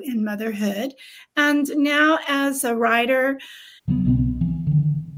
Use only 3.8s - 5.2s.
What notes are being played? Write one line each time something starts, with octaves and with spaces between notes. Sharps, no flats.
C#3 F#3 A3 B3
B1 B2 B3 C4
E3
D3 D#3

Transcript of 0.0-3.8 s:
in motherhood. And now, as a writer,